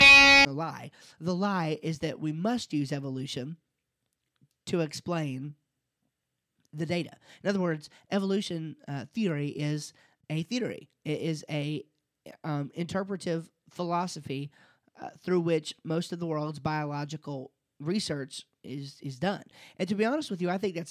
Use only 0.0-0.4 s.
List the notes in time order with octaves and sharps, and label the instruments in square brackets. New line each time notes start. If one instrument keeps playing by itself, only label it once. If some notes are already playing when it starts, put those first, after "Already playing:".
[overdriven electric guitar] C#4